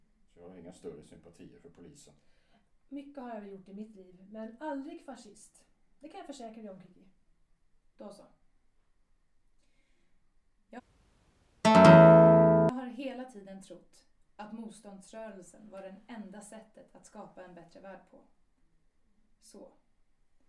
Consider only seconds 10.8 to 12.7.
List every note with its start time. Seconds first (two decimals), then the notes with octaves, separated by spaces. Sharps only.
11.65 A3
11.75 F#2
11.85 E2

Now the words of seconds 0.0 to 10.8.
så jag har inga större sympatier för polisen. Mycket har jag väl gjort i mitt liv, men aldrig fascist. Det kan jag försäkra dig om, Kiki. Då så. Jag